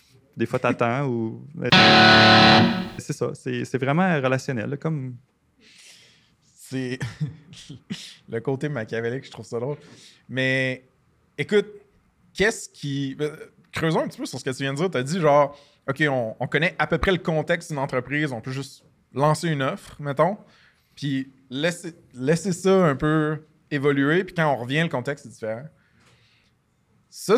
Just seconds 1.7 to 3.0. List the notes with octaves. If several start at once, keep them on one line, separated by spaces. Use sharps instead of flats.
A2 F#3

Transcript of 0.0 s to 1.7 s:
Des fois, tu attends. ou... mais